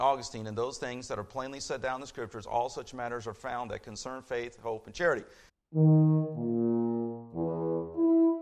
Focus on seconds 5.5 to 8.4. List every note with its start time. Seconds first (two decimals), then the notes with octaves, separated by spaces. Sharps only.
5.74 D#3
6.36 A#2
7.34 E2
7.96 E4